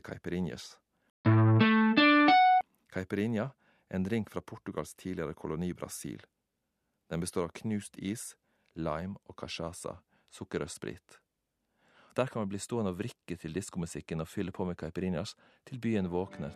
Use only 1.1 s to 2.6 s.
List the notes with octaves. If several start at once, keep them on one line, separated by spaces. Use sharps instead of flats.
A2
A3
D4
F#5